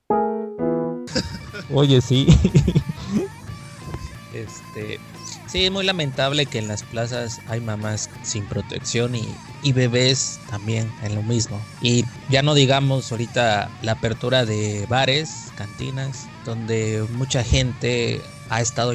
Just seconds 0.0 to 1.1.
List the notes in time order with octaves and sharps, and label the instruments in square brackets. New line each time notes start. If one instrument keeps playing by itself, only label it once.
[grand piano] A3 A#4 [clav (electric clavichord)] G#4
[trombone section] E3 [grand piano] B3 F4